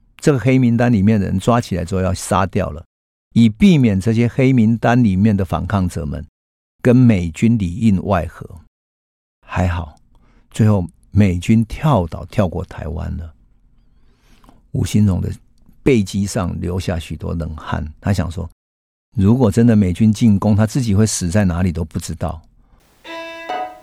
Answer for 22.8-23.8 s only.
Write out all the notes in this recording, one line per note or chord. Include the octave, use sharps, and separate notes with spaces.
E4
D#4 F#5